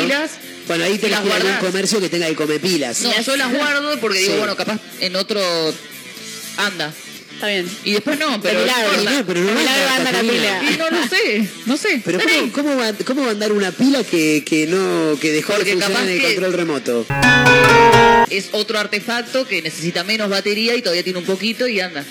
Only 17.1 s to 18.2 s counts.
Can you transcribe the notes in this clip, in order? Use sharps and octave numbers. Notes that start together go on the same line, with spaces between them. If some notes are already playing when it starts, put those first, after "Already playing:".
Already playing: C#3
B3 B4
A3 B3 B4
A4
A#3 A#4
G#3 A#3 A#4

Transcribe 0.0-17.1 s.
pilas. Bueno, ahí tenés las algún guardás. comercio que tenga que comer pilas. No, yo las guardo porque digo, bueno, capaz en otro anda. Está bien. Y después no, pero milagro. no importa. No, pero no De milagro anda, anda la pila. Y no lo sé, no sé. Pero ¿cómo, cómo va, ¿cómo va a andar una pila que, que no que dejó Porque de funcionar capaz en el control remoto?